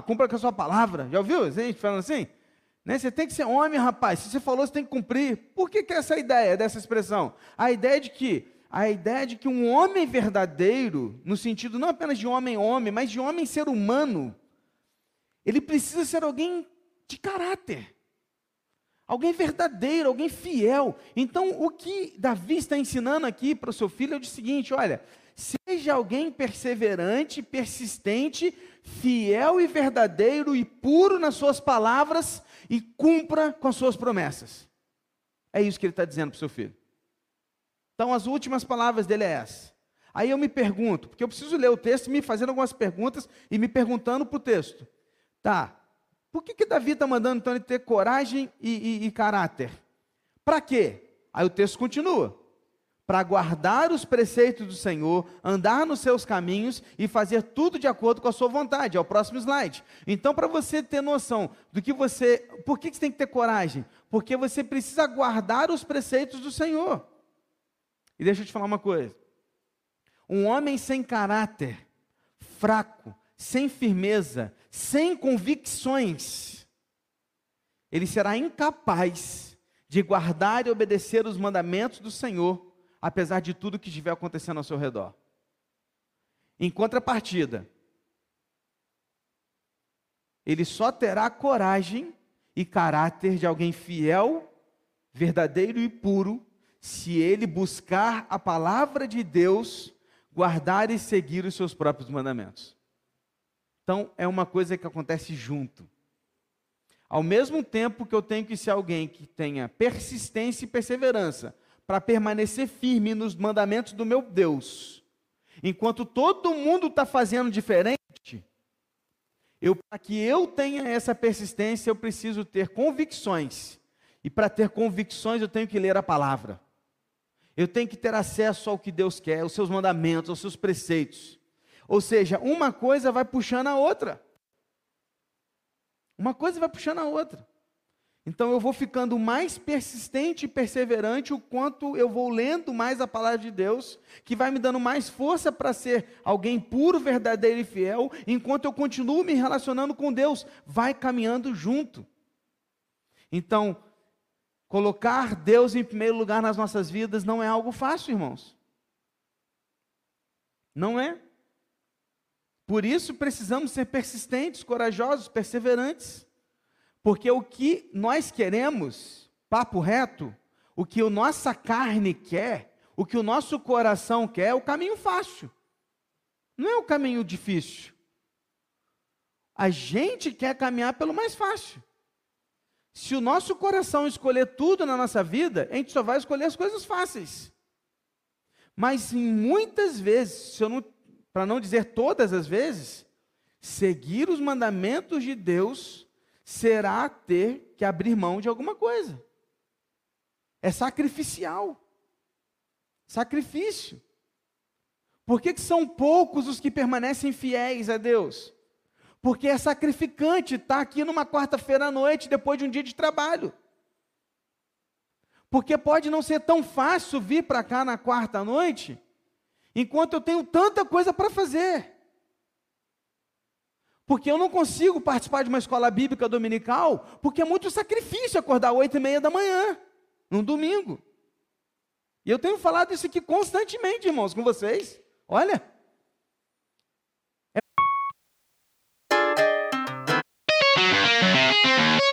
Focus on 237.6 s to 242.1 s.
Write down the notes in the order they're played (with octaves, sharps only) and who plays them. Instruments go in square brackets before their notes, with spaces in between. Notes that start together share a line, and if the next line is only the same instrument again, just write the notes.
[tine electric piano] C#6
[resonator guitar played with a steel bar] D4 F4 G#4 A4 D5
G#4 D5 D#5 G5
C4
C3
D#3 E3 A3 B3 C4
[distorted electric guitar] D#5
C#5
F#3
G2
A#3
F#2
C3
G#4
C4
D#2
C#5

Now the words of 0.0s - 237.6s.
cumpra com a sua palavra. Já ouviu? A gente falando assim? Né? Você tem que ser homem, rapaz. Se você falou, você tem que cumprir. Por que, que é essa ideia dessa expressão? A ideia de que a ideia de que um homem verdadeiro, no sentido não apenas de homem homem, mas de homem ser humano, ele precisa ser alguém de caráter. Alguém verdadeiro, alguém fiel. Então, o que Davi está ensinando aqui para o seu filho é o seguinte: olha, seja alguém perseverante, persistente, fiel e verdadeiro e puro nas suas palavras e cumpra com as suas promessas. É isso que ele está dizendo para o seu filho. Então, as últimas palavras dele é essa. Aí eu me pergunto, porque eu preciso ler o texto, me fazendo algumas perguntas e me perguntando para o texto. Tá. Por que, que Davi está mandando então ele ter coragem e, e, e caráter? Para quê? Aí o texto continua. Para guardar os preceitos do Senhor, andar nos seus caminhos e fazer tudo de acordo com a sua vontade. É o próximo slide. Então, para você ter noção do que você. Por que você tem que ter coragem? Porque você precisa guardar os preceitos do Senhor. E deixa eu te falar uma coisa. Um homem sem caráter, fraco, sem firmeza, sem convicções, ele será incapaz de guardar e obedecer os mandamentos do Senhor, apesar de tudo que estiver acontecendo ao seu redor. Em contrapartida, ele só terá coragem e caráter de alguém fiel, verdadeiro e puro, se ele buscar a palavra de Deus, guardar e seguir os seus próprios mandamentos. Então, é uma coisa que acontece junto. Ao mesmo tempo que eu tenho que ser alguém que tenha persistência e perseverança para permanecer firme nos mandamentos do meu Deus, enquanto todo mundo está fazendo diferente, eu, para que eu tenha essa persistência, eu preciso ter convicções. E para ter convicções, eu tenho que ler a palavra. Eu tenho que ter acesso ao que Deus quer, aos seus mandamentos, aos seus preceitos. Ou seja, uma coisa vai puxando a outra. Uma coisa vai puxando a outra. Então eu vou ficando mais persistente e perseverante o quanto eu vou lendo mais a palavra de Deus, que vai me dando mais força para ser alguém puro, verdadeiro e fiel, enquanto eu continuo me relacionando com Deus, vai caminhando junto. Então, colocar Deus em primeiro lugar nas nossas vidas não é algo fácil, irmãos. Não é. Por isso precisamos ser persistentes, corajosos, perseverantes. Porque o que nós queremos, papo reto, o que a nossa carne quer, o que o nosso coração quer, é o caminho fácil. Não é o caminho difícil. A gente quer caminhar pelo mais fácil. Se o nosso coração escolher tudo na nossa vida, a gente só vai escolher as coisas fáceis. Mas muitas vezes, para não dizer todas as vezes, seguir os mandamentos de Deus será ter que abrir mão de alguma coisa. É sacrificial. Sacrifício. Por que, que são poucos os que permanecem fiéis a Deus? Porque é sacrificante estar aqui numa quarta-feira à noite, depois de um dia de trabalho. Porque pode não ser tão fácil vir para cá na quarta noite, enquanto eu tenho tanta coisa para fazer. Porque eu não consigo participar de uma escola bíblica dominical, porque é muito sacrifício acordar oito e meia da manhã, num domingo. E eu tenho falado isso aqui constantemente, irmãos, com vocês. Olha, é